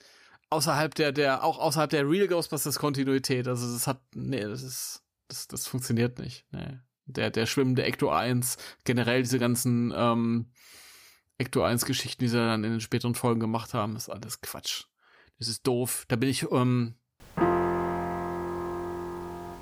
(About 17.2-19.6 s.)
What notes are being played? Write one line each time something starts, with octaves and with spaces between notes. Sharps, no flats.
F1 F3